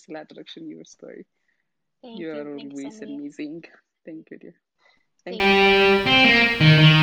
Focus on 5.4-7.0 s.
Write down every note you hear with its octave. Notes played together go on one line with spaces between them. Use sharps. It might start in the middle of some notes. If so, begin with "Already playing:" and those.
Already playing: G3
C4
A#3
D#3
D#3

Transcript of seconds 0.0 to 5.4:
ስላደረግሽን your story Thank you you. are Thanks, always Sunny. amazing thank you dear thank,